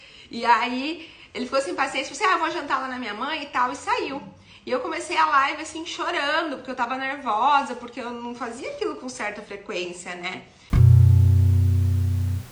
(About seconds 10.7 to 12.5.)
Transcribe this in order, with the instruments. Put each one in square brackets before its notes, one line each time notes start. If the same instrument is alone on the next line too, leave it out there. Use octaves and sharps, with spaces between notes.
[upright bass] F#2 B2